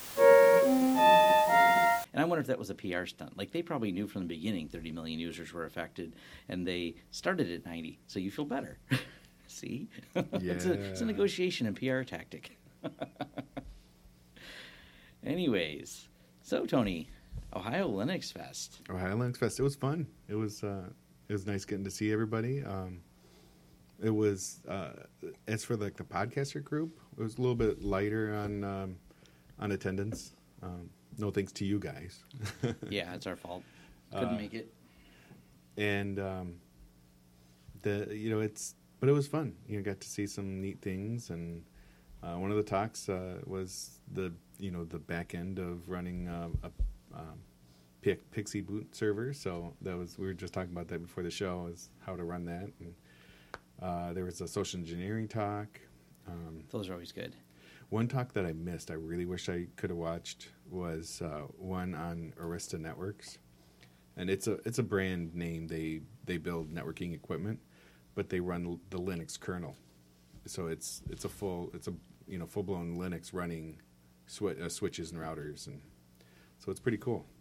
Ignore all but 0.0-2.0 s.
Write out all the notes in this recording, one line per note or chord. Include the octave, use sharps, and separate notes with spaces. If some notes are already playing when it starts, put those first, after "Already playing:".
A#4 C#5
C4
D#5 A5
F5 A#5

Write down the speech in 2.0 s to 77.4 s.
And I wonder if that was a PR stunt. Like they probably knew from the beginning 30 million users were affected, and they started at 90, so you feel better. See, it's, a, it's a negotiation and PR tactic. Anyways, so Tony, Ohio Linux Fest. Ohio Linux Fest. It was fun. It was uh, it was nice getting to see everybody. Um, it was uh, as for like the podcaster group, it was a little bit lighter on um, on attendance. Um, no thanks to you guys. Yeah, it's our fault. Couldn't Uh, make it. and um, the you know it's but it was fun. You know, got to see some neat things, and uh, one of the talks uh, was the you know the back end of running uh, a um, Pi- PXE boot server. So that was we were just talking about that before the show is how to run that. And uh, there was a social engineering talk. Um, Those are always good. one talk that I missed, I really wish I could have watched, was uh, one on Arista Networks, and it's a it's a brand name. They they build networking equipment, but they run the Linux kernel, so it's it's a full it's a you know full blown Linux running swi- uh, switches and routers, and so it's pretty cool.